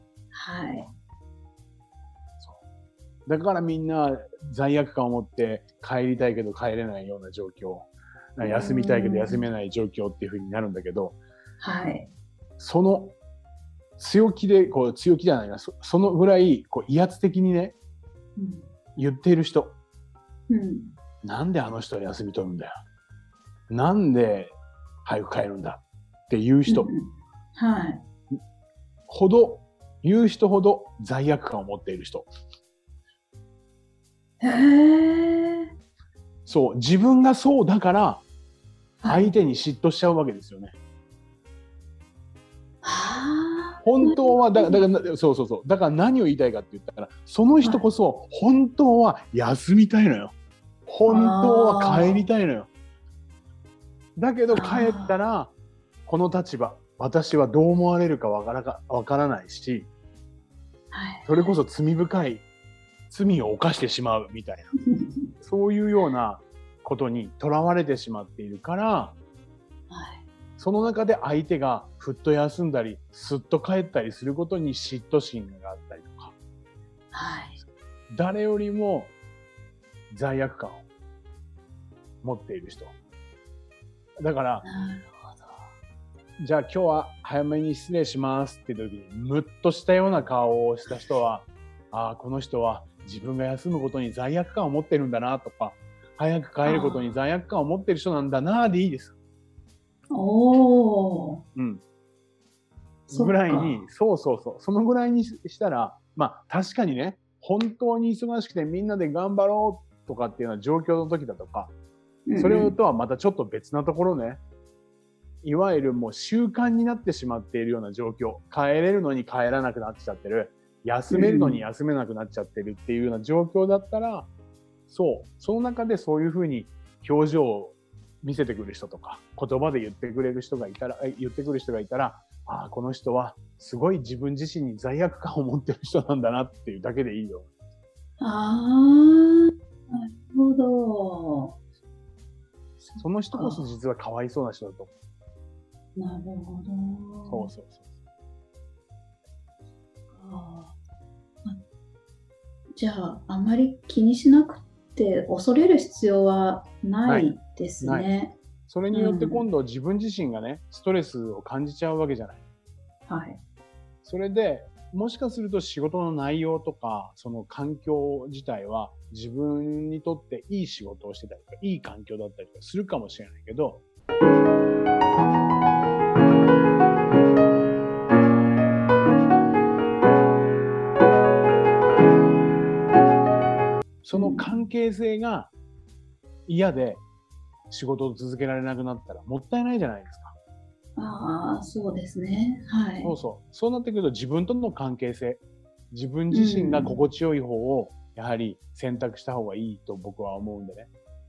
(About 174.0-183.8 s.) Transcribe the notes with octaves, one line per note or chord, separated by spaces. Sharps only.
A#4
D#3 G#3 C#4 B4
D#5
F#5
A#5
A#5
E3 B3 G#5
A#5
B5
F#5
G#5
A#4
G#4
C#3 E3 A#3 C#4 A#4
A#4
A#4
B4
G#4
F#4
G#4
C#3 G#3 C#4 A#4
D#5
A#2 A#3 C#4
D#5
B4
D#3 A#3 C#4 A#4
F#4
G#4
A#4
B2 G#3 C#4 B4
C#5
B2 G#3 B3 B4
D#5
C#5
G#4
A#4
G#4
B4
A#4
C#3 E3 G#3 B3 G#4
G#4
B2 G#3 C#4 F#4
G#4
D#5
F#5
G#4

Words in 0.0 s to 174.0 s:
はい。だからみんな罪悪感を持って帰りたいけど帰れないような状況。休みたいけど休めない状況っていう風になるんだけど、はい。その強気で、こう強気じゃないな、そそのぐらいこう威圧的にね、うん。言っている人。うん。なんであの人は休み取るんだよ。なんで早く帰るんだっていう人うんはい。ほど、言う人ほど罪悪感を持っている人。へえ。そう、自分がそうだからはい。相手に嫉妬しちゃうわけですよね。はあ。本当は、だだから、そうそうそう。だから何を言いたいかって言ったら、その人こそ本当は休みたいのよ。本当は帰りたいのよ。だけど帰ったら、この立場、私はどう思われるかわからかわからないし、はい。それこそ罪深い罪を犯してしまうみたいな、そういうようなことにとらわれてしまっているから、はい。その中で相手がふっと休んだり、すっと帰ったりすることに嫉妬心があったりとか、はい。誰よりも罪悪感を持っている人。だから。じゃあ今日は早めに失礼しますって時に、ムッとしたような顔をした人は、ああ、この人は自分が休むことに罪悪感を持ってるんだなとか、早く帰ることに罪悪感を持ってる人なんだなでいいです。おー。うん。ぐらいに、そうそうそう。そのぐらいにししたら、まあ確かにね、本当に忙しくてみんなで頑張ろうとかっていうような状況の時だとか、それとはまたちょっと別なところね。いわゆるもう習慣になってしまっているような状況。帰れるのに帰らなくなっちゃってる。休めるのに休めなくなっちゃってるっていうような状況だったら、そう。その中でそういうふうに表情を見せてくる人とか、言葉で言ってくれる人がいたら、え言ってくる人がいたら、ああ、この人はすごい自分自身に罪悪感を持ってる人なんだなっていうだけでいいよ。あー。なるほど。その人こそ実はかわいそうな人だと思なるほど。う。そうそうそう。あーあじゃあ、あまり気にしなくて、恐れる必要はないですなね。それによって今度自分自身がね、ストレスを感じちゃうわけじゃない。はい。それで、もしかすると仕事の内容とか、その環境自体は自分にとっていい仕事をしてたりとか、いい環境だったりとかするかもしれないけど、